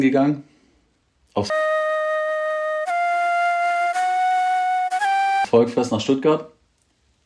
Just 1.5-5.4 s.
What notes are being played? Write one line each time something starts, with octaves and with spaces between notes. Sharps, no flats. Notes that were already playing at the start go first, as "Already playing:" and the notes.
Already playing: D#5
F#5
F5
F#5
F#5
G#5
G5